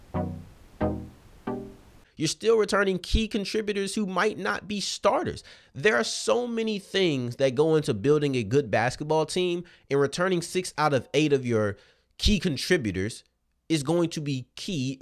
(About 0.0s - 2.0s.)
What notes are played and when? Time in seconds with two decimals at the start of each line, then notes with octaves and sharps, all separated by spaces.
0.14 F#2 D#3 F#3 B3
0.81 E2 B2 G#3 C4 D#4
1.47 B2 G#3 B3 D4 G4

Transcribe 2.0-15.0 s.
You're still returning key contributors who might not be starters. There are so many things that go into building a good basketball team, and returning six out of eight of your key contributors is going to be key.